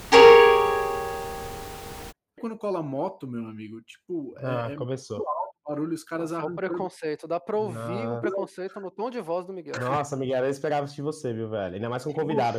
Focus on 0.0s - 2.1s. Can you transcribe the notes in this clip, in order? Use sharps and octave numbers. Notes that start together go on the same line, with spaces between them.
G4 G#4 A#4 C#5